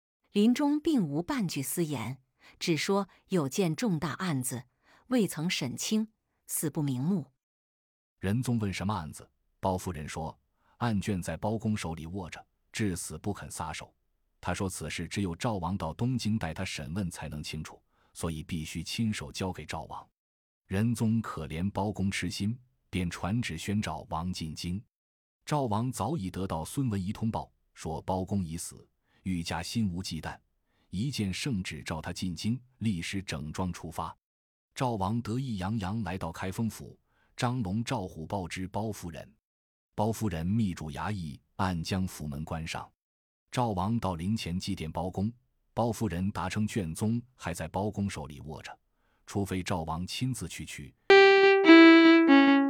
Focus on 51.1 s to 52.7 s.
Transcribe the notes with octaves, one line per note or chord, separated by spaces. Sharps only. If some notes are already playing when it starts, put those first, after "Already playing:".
Already playing: G4
E4
C#4